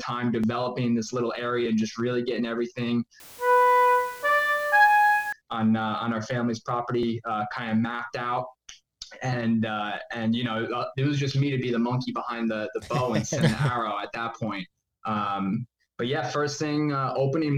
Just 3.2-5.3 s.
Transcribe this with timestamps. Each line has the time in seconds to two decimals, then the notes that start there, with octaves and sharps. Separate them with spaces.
3.41 B4
4.24 D5
4.72 G#5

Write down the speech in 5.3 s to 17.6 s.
on, uh, on our family's property uh, kind of mapped out and uh, and you know it was just me to be the monkey behind the the bow and send the arrow at that point. Um, but yeah, first thing uh, opening